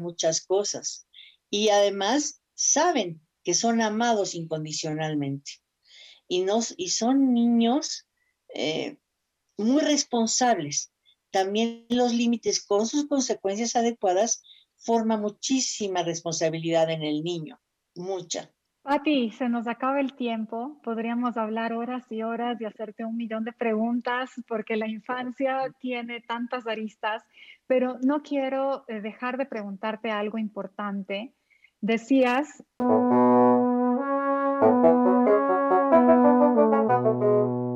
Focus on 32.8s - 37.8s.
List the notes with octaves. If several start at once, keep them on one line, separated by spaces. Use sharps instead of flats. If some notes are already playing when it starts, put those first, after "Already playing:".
Already playing: B3
A2
B2
C#4
A2 B3
E3
F#3
G#3 C#4
F#3
F#3
B3 E4
E4
D4
D4
A3 D4
C#4
B2 B3
A3
G#3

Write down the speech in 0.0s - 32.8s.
muchas cosas. Y además saben que son amados incondicionalmente. Y, y son niños eh, muy responsables. También los límites con sus consecuencias adecuadas forma muchísima responsabilidad en el niño, mucha. Pati, se nos acaba el tiempo. Podríamos hablar horas y horas y hacerte un millón de preguntas porque la infancia tiene tantas aristas, pero no quiero eh, dejar de preguntarte algo importante. Decías